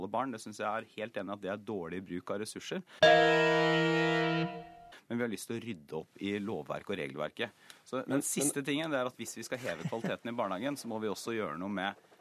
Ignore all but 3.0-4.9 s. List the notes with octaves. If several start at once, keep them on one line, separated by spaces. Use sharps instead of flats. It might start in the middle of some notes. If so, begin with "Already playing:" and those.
E3 A#4 D#5 F5 F#5